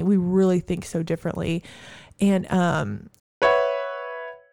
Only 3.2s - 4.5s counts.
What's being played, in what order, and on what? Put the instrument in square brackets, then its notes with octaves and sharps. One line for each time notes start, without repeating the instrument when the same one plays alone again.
[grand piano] B4 C#5 E5 F#5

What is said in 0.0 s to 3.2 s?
We really think so differently. And um,